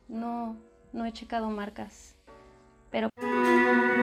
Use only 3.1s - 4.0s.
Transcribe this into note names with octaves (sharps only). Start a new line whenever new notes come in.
B3 G#4
F#4
F4
F#4